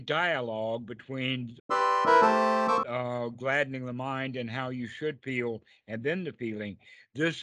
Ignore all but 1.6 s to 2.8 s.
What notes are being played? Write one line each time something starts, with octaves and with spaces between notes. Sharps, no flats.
G4 B4 D5 C6 E6
E4 A#4 B4 E5
A3 G4 A4 C5 A5
A#3 C5 C#6 D6 E6